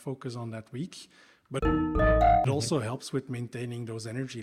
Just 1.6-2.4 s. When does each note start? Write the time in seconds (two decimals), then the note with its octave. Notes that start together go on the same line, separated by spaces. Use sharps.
1.62 E2 D#4 A#4
1.95 A1 F3 A4 D#5
2.21 F5 F#5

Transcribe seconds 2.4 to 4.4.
mm-hmm. also helps with maintaining those energy